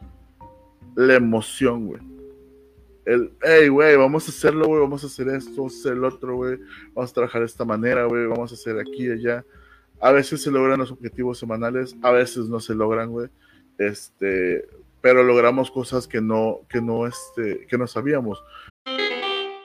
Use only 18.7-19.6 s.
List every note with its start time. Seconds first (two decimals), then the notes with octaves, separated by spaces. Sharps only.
18.86 C4
18.98 G#4
19.10 B3
19.22 G4